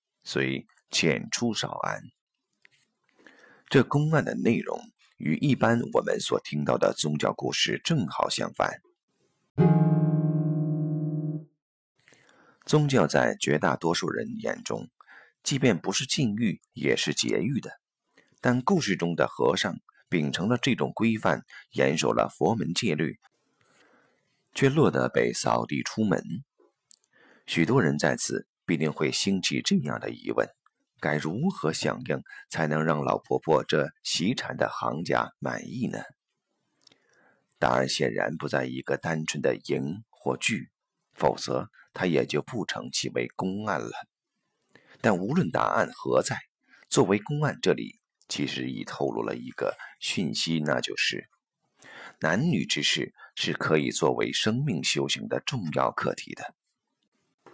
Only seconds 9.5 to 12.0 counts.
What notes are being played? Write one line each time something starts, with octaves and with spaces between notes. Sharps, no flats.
D3 D#3 F3 F#4 G#4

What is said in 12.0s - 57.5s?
宗教在绝大多数人眼中。即便不是禁欲，也是节欲的。但故事中的和尚秉承了这种规范，严守了佛门戒律，却落得被扫地出门。许多人在此必定会兴起这样的疑问：该如何响应，才能让老婆婆这习禅的行家满意呢？答案显然不在一个单纯的迎或拒，否则他也就不成其为公案了。但无论答案何在，作为公案，这里其实已透露了一个讯息，那就是男女之事是可以作为生命修行的重要课题的。